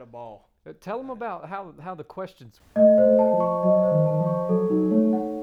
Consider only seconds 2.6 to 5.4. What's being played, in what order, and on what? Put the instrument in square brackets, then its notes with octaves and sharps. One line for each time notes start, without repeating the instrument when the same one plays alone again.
[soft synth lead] A3 [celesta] D#5
[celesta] C5
[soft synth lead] A3
[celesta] A5
[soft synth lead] F3
[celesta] C#6
[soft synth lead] F#3 [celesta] D#5
[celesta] C5
[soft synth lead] D#3
[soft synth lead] D#3 [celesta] A5
[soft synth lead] F3
[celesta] C#6
[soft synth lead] F#3 [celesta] A4
[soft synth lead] F#3 [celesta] D#4
[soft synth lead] A3 [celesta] C#5
[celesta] F#5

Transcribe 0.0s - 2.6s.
a ball. Uh, Tell them about how, how the questions